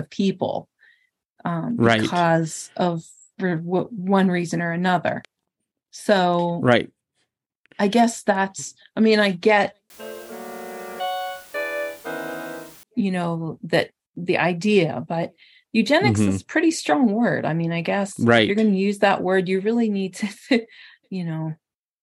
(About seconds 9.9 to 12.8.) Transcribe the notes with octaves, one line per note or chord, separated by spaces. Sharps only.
A#2 A3 C5
F#3 G3 A3 A#3
C#5 F#5
D4 E4 G#4 B4 D5
D#3 E3 B3 C#4 A#4 C5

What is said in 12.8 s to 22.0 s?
you know, that the idea, but eugenics Mhm. is a pretty strong word. I mean, I guess if Right. you're going to use that word, you really need to, you know,